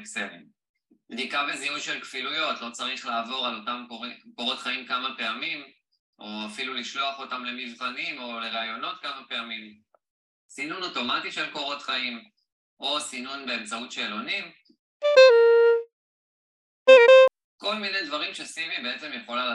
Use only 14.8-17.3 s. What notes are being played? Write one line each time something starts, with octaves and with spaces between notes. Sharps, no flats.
D5
C5
A#4
C5
A#4
C5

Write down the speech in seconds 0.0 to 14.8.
אקסלים. בדיקה וזיהוי של כפילויות, לא צריך לעבור על אותם קורות חיים כמה פעמים, או אפילו לשלוח אותם למבחנים או לראיונות כמה פעמים. סינון אוטומטי של קורות חיים, או סינון באמצעות שאלונים,